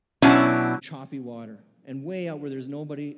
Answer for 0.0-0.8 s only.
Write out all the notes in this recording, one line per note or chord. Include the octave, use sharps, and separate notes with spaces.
B2 F#3 C#4 D4 E4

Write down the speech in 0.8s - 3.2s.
choppy water and way out where there's nobody